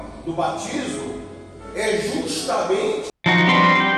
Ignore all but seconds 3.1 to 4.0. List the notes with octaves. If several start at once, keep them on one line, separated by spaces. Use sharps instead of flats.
F3 D#4 F#4
G3 C4 D4 B4 C6
G5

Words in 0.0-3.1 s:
do batismo, é justamente